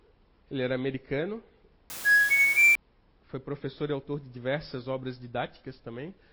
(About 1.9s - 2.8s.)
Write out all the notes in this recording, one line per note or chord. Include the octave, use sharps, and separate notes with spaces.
G#6
C#7
D7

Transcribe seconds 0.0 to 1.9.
ele era americano,